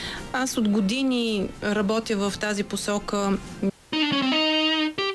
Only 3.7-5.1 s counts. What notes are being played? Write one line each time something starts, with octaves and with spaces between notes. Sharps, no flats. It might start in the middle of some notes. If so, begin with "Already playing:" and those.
D#4
D4
C#4
C4
D#4
G4